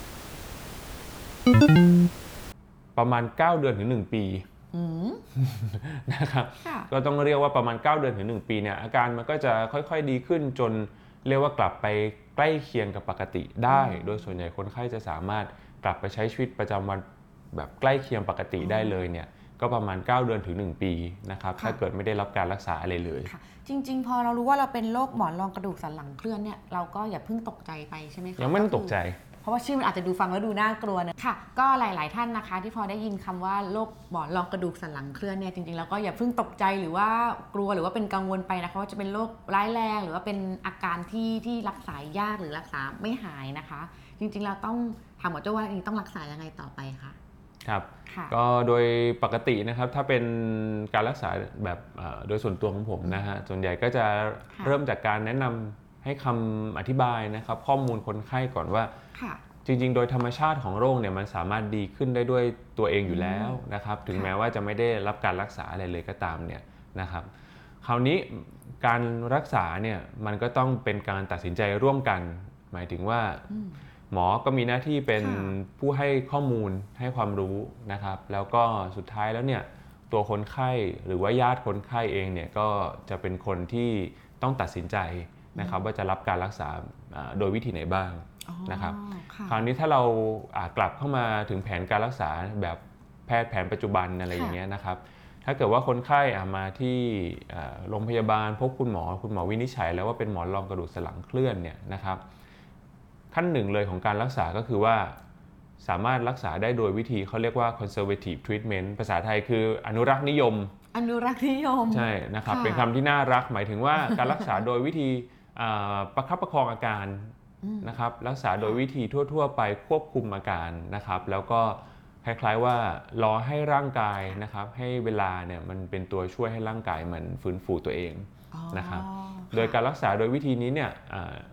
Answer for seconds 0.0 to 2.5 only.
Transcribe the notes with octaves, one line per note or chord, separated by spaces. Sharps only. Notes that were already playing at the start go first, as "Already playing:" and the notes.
B3
A2
D4
D#3
F3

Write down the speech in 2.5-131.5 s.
ประมาณ 9 เดือนถึง 1 ปีอืม นะครับค่ะก็ต้องเรียกว่าประมาณ 9 เดือนถึง 1 ปีเนี่ยอาการมันก็จะค่อยๆดีขึ้นจน เรียกว่ากลับไปใกล้เคียงกับปกติได้ โดยส่วนใหญ่คนไข้จะสามารถกลับไปใช้ชีวิตประจำวันแบบใกล้เคียงปกติได้เลยเนี่ย ก็ประมาณ 9 เดือนถึง 1 ปี นะครับค่ะถ้าเกิดไม่ได้รับการรักษาอะไรเลยค่ะจริง ๆ พอเรารู้ว่าเราเป็นโรคหมอนรองกระดูกสันหลังเคลื่อนเนี่ยเราก็อย่าเพิ่งตกใจไปใช่ไหมคะยังไม่ต้องตกใจเพราะว่าชื่อมันอาจจะดูฟังแล้วดูน่ากลัวนะค่ะ ก็หลาย ๆ ท่านนะคะ ที่พอได้ยินคำว่าโรคหมอนรองกระดูกสันหลังเคลื่อนเนี่ยจริง ๆ แล้วก็อย่าเพิ่งตกใจหรือว่ากลัวหรือว่าเป็นกังวลไปนะคะว่าจะเป็นโรคร้ายแรงหรือว่าเป็นอาการที่ที่รักษายากหรือรักษาไม่หายนะคะจริง ๆ เราต้องถามหมอเจ้าว่าอันนี้ต้องรักษายังไงต่อไปคะครับค่ะก็โดยปกตินะครับถ้าเป็นการรักษาแบบเอ่อโดยส่วนตัวของผมนะฮะส่วนใหญ่ก็จะค่ะเริ่มจากการแนะนำให้คำอธิบายนะครับ ข้อมูลคนไข้ก่อนว่าค่ะจริงๆ โดยธรรมชาติของโรคเนี่ยมันสามารถดีขึ้นได้ด้วยตัวเองอยู่แล้วนะครับ ถึงค่ะแม้ว่าจะไม่ได้รับการรักษาอะไรเลยก็ตามเนี่ยนะครับคราวนี้การรักษาเนี่ยมันก็ต้องเป็นการตัดสินใจร่วมกันหมายถึงว่าหมอก็มีหน้าที่เป็นค่ะผู้ให้ข้อมูลให้ความรู้นะครับ แล้วก็สุดท้ายแล้วเนี่ยตัวคนไข้หรือว่าญาติคนไข้เองเนี่ยก็จะเป็นคนที่ต้องตัดสินใจนะครับ ว่าจะรับการรักษาอ่าโดยวิธีไหนบ้างอ๋อนะครับค่ะคราวนี้ถ้าเราอ่ากลับเข้ามาถึงแผนการรักษาแบบแพทย์แผนปัจจุบันอะไรอย่างเงี้ยนะครับถ้าเกิดว่าคนไข้อะมาที่อ่าโรงพยาบาลพบคุณหมอคุณหมอวินิจฉัย แล้วว่าเป็นหมอนรองกระดูกสันหลังเคลื่อนเนี่ยนะครับขั้นหนึ่งเลยของการรักษาก็คือว่า สามารถรักษาได้โดยวิธีเขาเรียกว่า conservative treatment ภาษาไทยคืออนุรักษ์นิยม อนุรักษ์นิยม ใช่นะครับค่ะเป็นคำที่น่ารักหมายถึงว่าการรักษาโดยวิธีอ่าประคับประคองอาการนะครับรักษาโดยวิธีทั่ว ๆ ไปควบคุมอาการนะครับ แล้วก็คล้ายๆว่ารอให้ร่างกายนะครับให้เวลาเนี่ยมันเป็นตัวช่วยให้ร่างกายมันฟื้นฟูตัวเองอ๋อนะครับค่ะโดยการรักษาโดยวิธีนี้เนี่ยอา